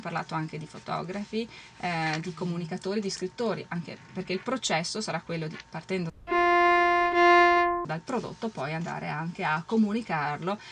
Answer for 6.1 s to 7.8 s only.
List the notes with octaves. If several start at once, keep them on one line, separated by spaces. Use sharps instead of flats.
F4
F4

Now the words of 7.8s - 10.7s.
dal prodotto, poi andare anche a comunicarlo